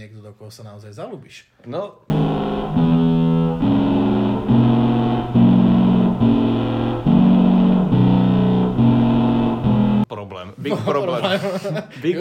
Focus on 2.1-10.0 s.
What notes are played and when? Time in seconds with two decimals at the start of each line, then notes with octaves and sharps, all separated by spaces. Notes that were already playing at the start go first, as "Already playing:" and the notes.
Already playing: D#3 G#3 C#4
2.76 E3 B3
3.62 A#2 G#3 C#4
4.49 B2 A#3 C#4
5.34 B2 F#3 A#3 C#4
6.20 A#2 A#3 C#4
7.06 D#3 F#3 A#3 C#4
7.92 B2 F#3 C#4
8.78 B2 A#3 C#4
9.64 B2 G#3 B3